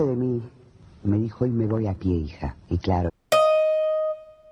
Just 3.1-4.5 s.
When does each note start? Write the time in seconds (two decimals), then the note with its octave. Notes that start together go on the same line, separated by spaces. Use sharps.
3.32 D#5